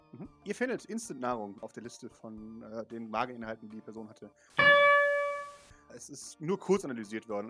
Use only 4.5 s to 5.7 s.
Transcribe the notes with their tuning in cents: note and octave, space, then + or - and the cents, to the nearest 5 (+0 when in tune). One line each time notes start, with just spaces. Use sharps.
D5 -40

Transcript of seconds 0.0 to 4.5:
Mhm. Ihr findet Instant-Nahrung auf der Liste von äh, den Mageinhalten, die die Person hatte.